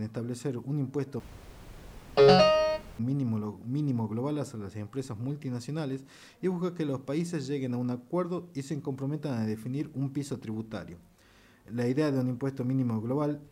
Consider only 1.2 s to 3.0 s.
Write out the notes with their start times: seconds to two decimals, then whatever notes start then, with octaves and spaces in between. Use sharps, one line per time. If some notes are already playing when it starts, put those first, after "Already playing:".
2.18 C#3
2.28 F#3
2.39 D#4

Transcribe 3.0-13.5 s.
mínimo, global a las empresas multinacionales y busca que los países lleguen a un acuerdo y se comprometan a definir un piso tributario. La idea de un impuesto mínimo global